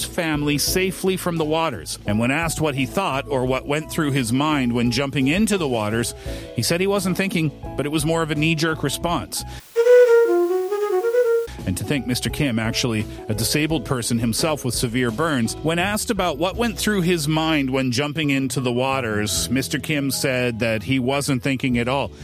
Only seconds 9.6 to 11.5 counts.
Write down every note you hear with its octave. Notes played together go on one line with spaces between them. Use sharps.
A#4
B4
A#4
F4
F#4
G#4
G#4
F#4
A#4
B4
A#4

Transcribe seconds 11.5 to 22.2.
And to think Mr. Kim, actually a disabled person himself with severe burns, when asked about what went through his mind when jumping into the waters, Mr. Kim said that he wasn't thinking at all.